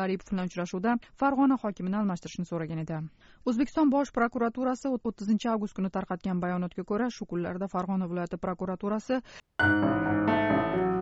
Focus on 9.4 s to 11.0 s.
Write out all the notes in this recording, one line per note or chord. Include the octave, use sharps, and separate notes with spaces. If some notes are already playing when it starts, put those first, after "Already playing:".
G#2 F#6
A1
G#2
A3
A1
F#3